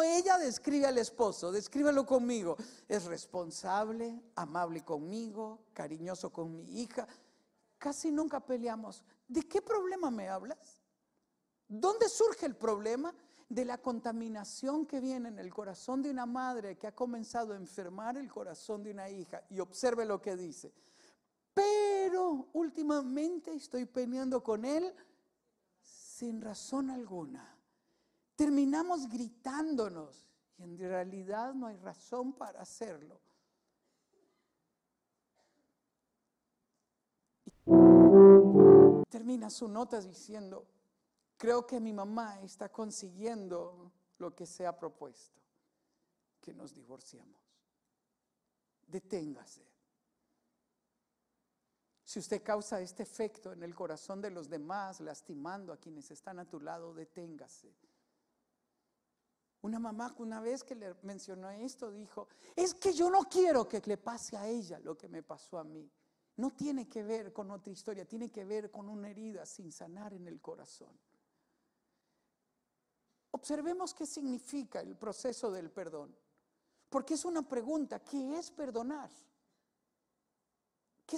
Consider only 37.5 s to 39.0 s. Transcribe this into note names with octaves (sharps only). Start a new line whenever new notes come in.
F2 B2 F#3 E4
G3
A2 D3 G3 F4 G4